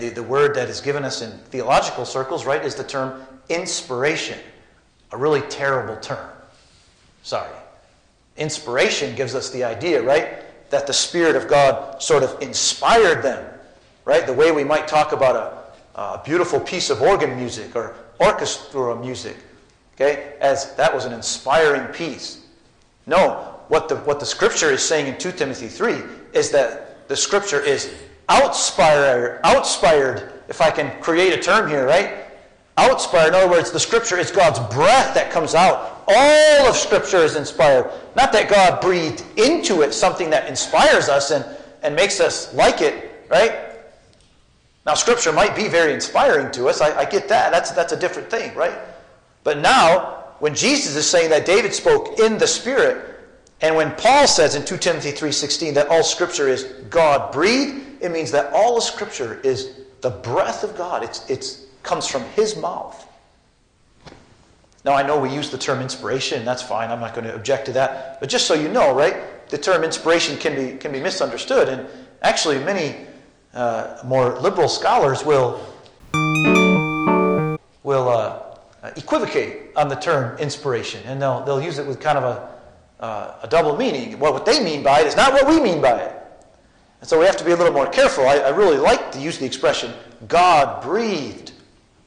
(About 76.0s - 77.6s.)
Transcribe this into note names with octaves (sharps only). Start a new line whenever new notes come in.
D#3 D6
D#6
F#3 A3 D4
D6
D#3
F#3 A3 D4
D#3